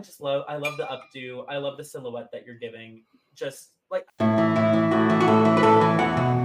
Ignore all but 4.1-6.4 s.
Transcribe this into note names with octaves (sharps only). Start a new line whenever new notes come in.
A2 E4
E3
A2 E4
E3
A2 F#4
E3
F#4
A2 A4
E3
B4
A2 A4
E3
E2 F#5
B2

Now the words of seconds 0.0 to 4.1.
just love i love the updo i love the silhouette that you're giving just like